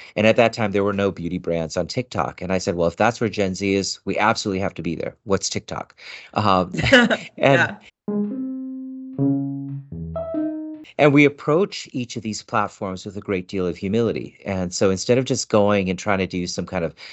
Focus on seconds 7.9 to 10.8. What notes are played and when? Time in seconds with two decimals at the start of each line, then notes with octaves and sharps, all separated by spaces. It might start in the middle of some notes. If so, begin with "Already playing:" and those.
8.08 G#3
8.31 C4
9.19 C#3
9.92 E2
10.16 E5
10.34 D#4